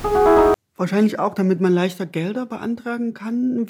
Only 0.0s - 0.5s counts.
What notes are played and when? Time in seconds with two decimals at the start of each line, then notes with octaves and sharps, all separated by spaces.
0.04 G#4
0.15 F#4
0.26 E4
0.37 D#4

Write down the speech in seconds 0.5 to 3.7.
wahrscheinlich auch, damit man leichter Gelder beantragen kann.